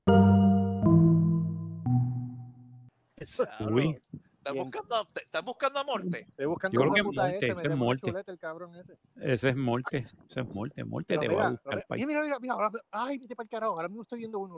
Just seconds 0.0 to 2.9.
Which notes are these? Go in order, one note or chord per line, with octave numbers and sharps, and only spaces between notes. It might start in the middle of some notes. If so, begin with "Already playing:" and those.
G2 G3 A#4 F5
G#2 E3
B2